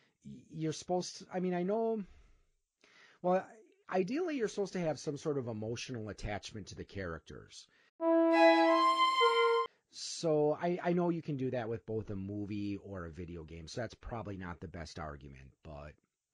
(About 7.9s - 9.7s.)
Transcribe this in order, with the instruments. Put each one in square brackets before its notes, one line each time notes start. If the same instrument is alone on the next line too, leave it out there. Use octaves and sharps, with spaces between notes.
[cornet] E4
[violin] E5 G#5
C6
[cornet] A#4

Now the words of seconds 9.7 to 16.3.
So I, I know you can do that with both a movie or a video game, so that's probably not the best argument, but